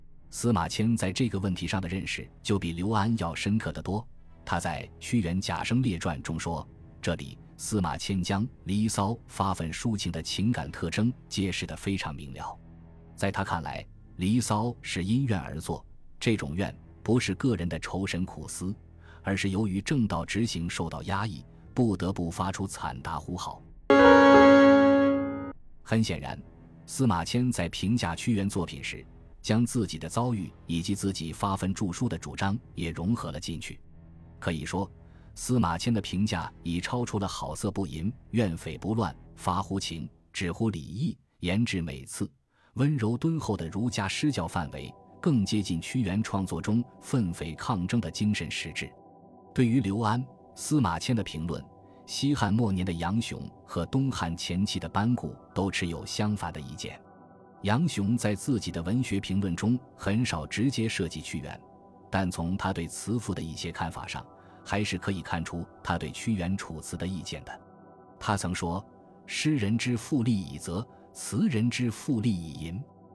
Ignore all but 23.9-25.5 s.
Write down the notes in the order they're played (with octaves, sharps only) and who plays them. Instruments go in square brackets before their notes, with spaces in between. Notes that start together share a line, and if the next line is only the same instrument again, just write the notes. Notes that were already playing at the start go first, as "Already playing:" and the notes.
Already playing: [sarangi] C#4 [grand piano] G#4
[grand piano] B4
A#4
G#4